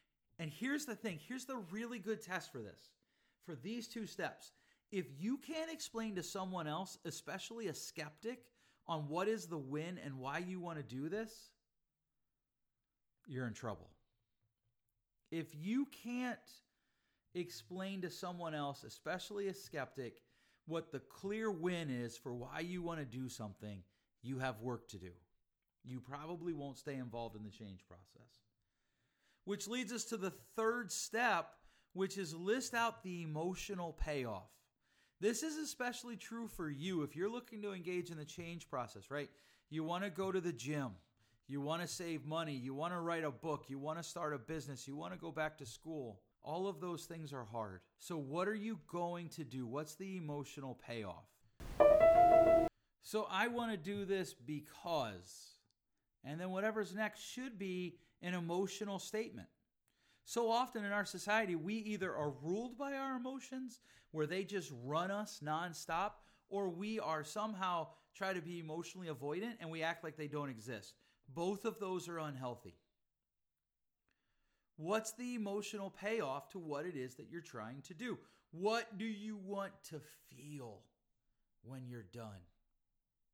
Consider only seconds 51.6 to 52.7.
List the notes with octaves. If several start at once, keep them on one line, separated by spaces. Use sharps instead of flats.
D5
D#5
E5
F5
E5
E5